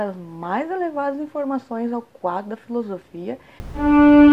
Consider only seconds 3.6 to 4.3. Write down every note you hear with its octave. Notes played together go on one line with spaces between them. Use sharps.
D4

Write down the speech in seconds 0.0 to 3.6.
as mais elevadas informações ao quadro da filosofia